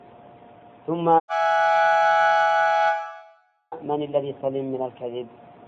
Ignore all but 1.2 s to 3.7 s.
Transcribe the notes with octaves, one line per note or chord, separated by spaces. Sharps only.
E5 F#5 G#5 D6 F#6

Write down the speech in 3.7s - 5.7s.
من الذي سلم من الكذب؟